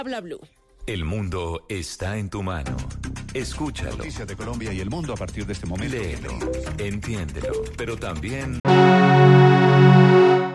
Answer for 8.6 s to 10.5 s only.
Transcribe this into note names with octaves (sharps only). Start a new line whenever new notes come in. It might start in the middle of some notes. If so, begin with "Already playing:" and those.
C#3 F#3 F#4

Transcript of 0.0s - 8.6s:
bla. El mundo está en tu mano. Escúchalo. Noticias de Colombia y el mundo a partir de este momento. Léelo, entiéndelo, pero también